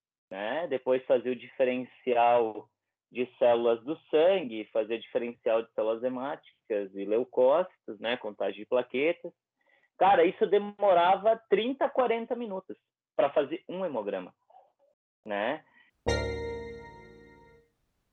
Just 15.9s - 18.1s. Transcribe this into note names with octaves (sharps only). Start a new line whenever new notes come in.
A1 D2 A#4 A#6 C7